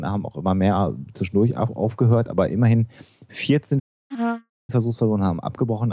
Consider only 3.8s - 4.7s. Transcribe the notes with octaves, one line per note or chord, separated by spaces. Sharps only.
C#4
A#3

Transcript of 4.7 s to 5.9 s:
Versuchspersonen haben abgebrochen,